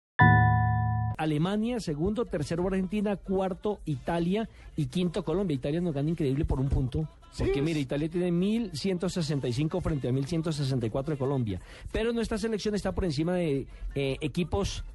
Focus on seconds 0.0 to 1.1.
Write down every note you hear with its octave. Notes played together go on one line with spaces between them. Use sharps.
D#2 A2 F#5 B5 A6